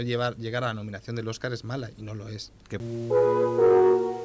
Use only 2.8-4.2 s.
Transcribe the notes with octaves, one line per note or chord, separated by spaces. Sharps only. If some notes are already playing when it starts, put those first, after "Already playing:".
Already playing: A#2
G#4 B4
F#4 A#4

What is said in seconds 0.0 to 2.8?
llevar, llegar a la nominación del Oscar es mala y no lo es. Que